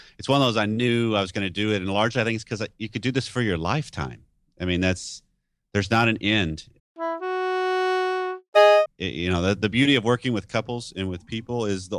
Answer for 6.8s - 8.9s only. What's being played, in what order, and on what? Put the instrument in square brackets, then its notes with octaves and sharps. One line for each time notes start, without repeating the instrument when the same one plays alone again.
[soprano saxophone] E4
F#4
[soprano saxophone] G#4 [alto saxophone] D#5